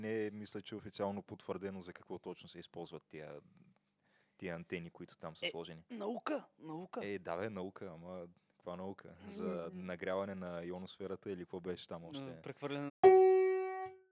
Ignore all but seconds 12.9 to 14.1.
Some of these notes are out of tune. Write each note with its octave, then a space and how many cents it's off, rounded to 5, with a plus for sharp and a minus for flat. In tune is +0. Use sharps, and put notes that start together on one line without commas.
F#4 +30